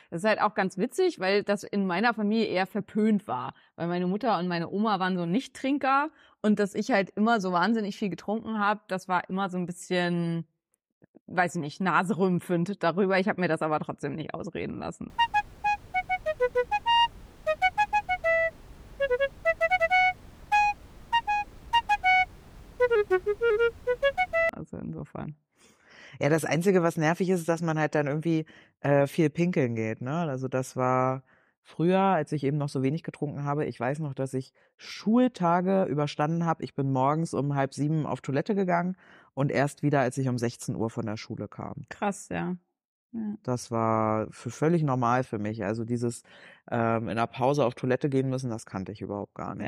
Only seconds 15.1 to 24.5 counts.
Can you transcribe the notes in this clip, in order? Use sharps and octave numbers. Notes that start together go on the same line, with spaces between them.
A#5
G#5
G#5
F#5
F#5
D#5
B4
B4
G#5
A#5
D#5
F#5
G#5
G#5
F#5
E5
C#5
B4
C#5
E5
E5
F#5
E5
F#5
G#5
A#5
G#5
A#5
G#5
F#5
B4
A#4
G#4
F#4
G#4
A#4
G#4
A#4
B4
C#5
F#5
E5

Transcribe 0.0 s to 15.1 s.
Das ist halt auch ganz witzig, weil das in meiner Familie eher verpönt war, weil meine Mutter und meine Oma waren so Nicht-Trinker und dass ich halt immer so wahnsinnig viel getrunken habe, das war immer so ein bisschen weiß ich nicht, naserümpfend darüber. Ich habe mir das aber trotzdem nicht ausreden lassen.